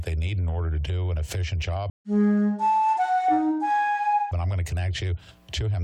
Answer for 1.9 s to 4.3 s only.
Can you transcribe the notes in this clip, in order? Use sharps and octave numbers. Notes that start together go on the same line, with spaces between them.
G#3
A5
F#5
D#4
G#5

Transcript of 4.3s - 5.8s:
And I'm going to connect you to him.